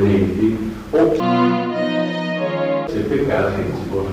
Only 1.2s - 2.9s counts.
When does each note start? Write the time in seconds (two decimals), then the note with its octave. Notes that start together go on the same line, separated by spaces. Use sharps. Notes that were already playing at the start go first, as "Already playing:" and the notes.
Already playing: B2 F#3 B3 F4
1.72 F3 B3 D#4 D#5
2.05 D#5
2.38 D#3 G#3 C#4 F4 C#5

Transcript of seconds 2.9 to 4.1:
se per caso si può